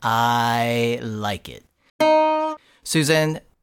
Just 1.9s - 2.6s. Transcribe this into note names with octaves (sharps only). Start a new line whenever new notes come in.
D#4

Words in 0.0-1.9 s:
I like it.